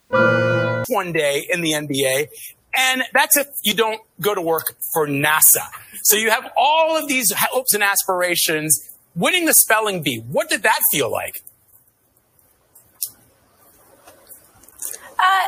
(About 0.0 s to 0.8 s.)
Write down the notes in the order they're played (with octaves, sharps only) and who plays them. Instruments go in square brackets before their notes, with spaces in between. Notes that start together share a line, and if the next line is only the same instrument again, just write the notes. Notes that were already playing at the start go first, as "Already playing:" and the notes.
[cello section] A#2 E3 [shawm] B4 [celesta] C5 D6 F6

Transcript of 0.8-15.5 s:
one day in the NBA. And that's if you don't go to work for NASA. So you have all of these hopes and aspirations. Winning the spelling bee, what did that feel like? Uh,